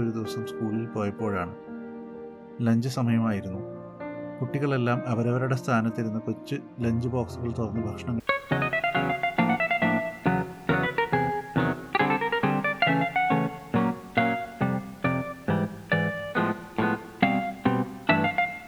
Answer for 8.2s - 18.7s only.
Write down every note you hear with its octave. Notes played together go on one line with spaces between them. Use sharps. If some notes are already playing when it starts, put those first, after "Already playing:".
C#5
E2 C#3 F#3 D#5
D#5
E5
F5
E2 C#3 F#3 F5
F5
F5
A2 F3 A#3 D4 F5
F#5
E5
F5
A2 F3 A#3 D4 E5
E2 C#3 F#3 B3
E2 C#3 F#3 B3 A#4
B4
A#4
E2 C3 G#4
E2 C3 D#3 F#3
G4
D3 G3 C4 G#4
A4
A#4
A#4
D3 G3 C4 G#4
D5
F5
C#3 E3 A3 C#4 E5
F5
F#5
C#3 E3 A3 C#4
A#2 F#3 A#3 C#4
A#2 F#3 A#3 C#4 F5
F2 C3 G3
F2 C3 D5
G#2 E3 G3
G#2 E3 D5
A2 F3 G#3 B3
A2 F3 G#3 B3
B2 G3 C4 F5
B2 G3 C4
G2 E3 A3 D4 E5
F5
F5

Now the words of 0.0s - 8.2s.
ഒരു ദിവസം സ്കൂളിൽ പോയപ്പോഴാണ്. ലഞ്ച് സമയമായിരുന്നു. കുട്ടികളെല്ലാം അവരവരുടെ സ്ഥാനത്തിരുന്ന് കൊച്ചു ലഞ്ച് ബോക്സുകൾ തുറന്ന് ഭക്ഷണം